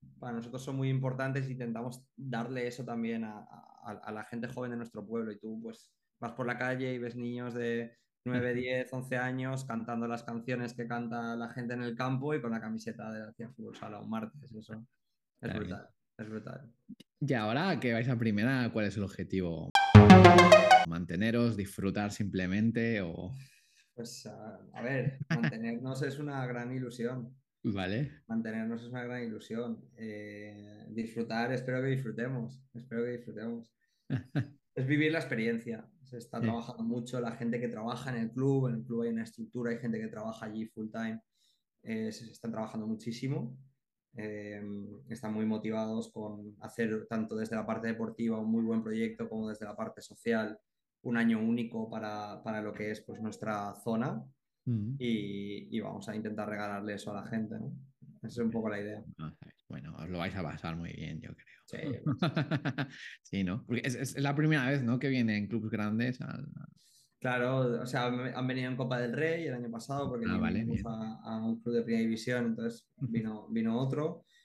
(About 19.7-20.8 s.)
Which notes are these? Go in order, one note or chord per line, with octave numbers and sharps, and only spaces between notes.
G5
G#2
F#3
F3
C5
D#5
F#5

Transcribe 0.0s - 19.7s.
para nosotros son muy importantes e intentamos darle eso también a, a- a la gente joven de nuestro pueblo. Y tú, pues, vas por la calle y ves niños de 9 10 11 años cantando las canciones que canta la gente en el campo y con la camiseta de la Cien Fútbol Sala un martes. Eso es brutal, es brutal. Y ahora que vais a primera, ¿cuál es el objetivo?